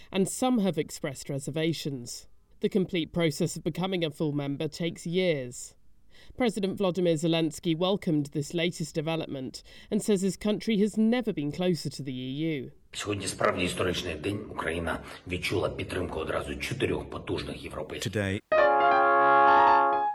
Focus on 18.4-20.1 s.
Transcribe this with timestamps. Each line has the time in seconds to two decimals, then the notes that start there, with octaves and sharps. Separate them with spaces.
18.52 D#5
18.58 C#4 F4 G#4 C#5 D5
18.80 F5
18.91 G5
19.47 A5
19.57 A#5
19.67 A5
19.93 G#5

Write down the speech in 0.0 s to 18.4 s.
and some have expressed reservations. The complete process of becoming a full member takes years. President Vladimir Zelensky welcomed this latest development and says his country has never been closer to the EU. Today,